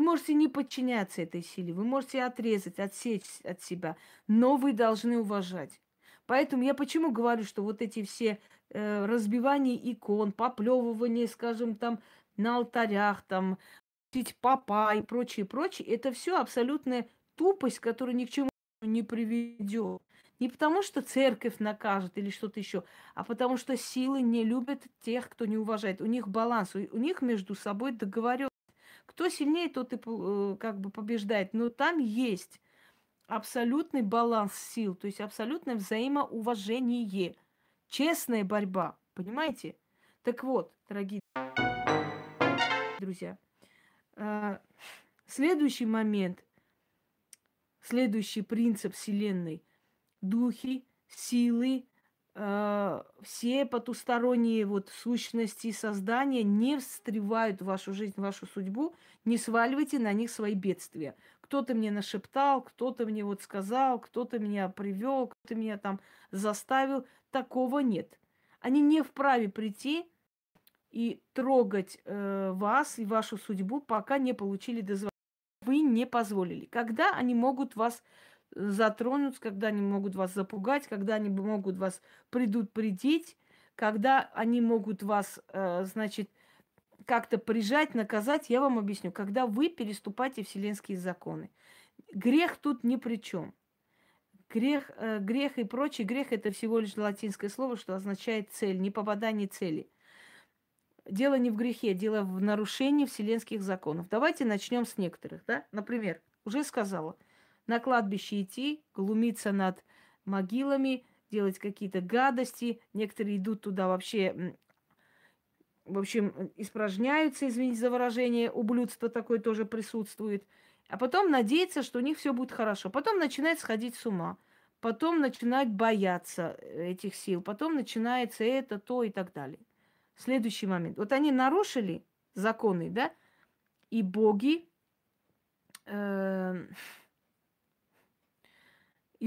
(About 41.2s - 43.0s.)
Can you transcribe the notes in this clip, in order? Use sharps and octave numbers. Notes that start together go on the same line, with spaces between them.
C3
A1 B2 F#5
G#1 D3 D#3 B6
G#2 B2 E3 C#4 F4
F5 F#5 A#5
A4 C5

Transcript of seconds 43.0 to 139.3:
друзья, а, следующий момент, следующий принцип Вселенной. Духи, силы, а, все потусторонние вот сущности создания не встревают в вашу жизнь, в вашу судьбу, не сваливайте на них свои бедствия. Кто-то мне нашептал, кто-то мне вот сказал, кто-то меня привел, кто-то меня там заставил. Такого нет. Они не вправе прийти и трогать э, вас и вашу судьбу, пока не получили дозволение. Вы не позволили. Когда они могут вас затронуть, когда они могут вас запугать, когда они могут вас предупредить, когда они могут вас, э, значит, как-то прижать, наказать, я вам объясню. Когда вы переступаете вселенские законы. Грех тут ни при чем. Грех, э, грех и прочий грех это всего лишь латинское слово, что означает цель, не попадание цели. Дело не в грехе, дело в нарушении вселенских законов. Давайте начнем с некоторых, да? Например, уже сказала, на кладбище идти, глумиться над могилами, делать какие-то гадости. Некоторые идут туда вообще, в общем, испражняются, извините за выражение, ублюдство такое тоже присутствует. А потом надеяться, что у них все будет хорошо. Потом начинает сходить с ума. Потом начинают бояться этих сил. Потом начинается это, то и так далее. Следующий момент. Вот они нарушили законы, да, и боги, э, и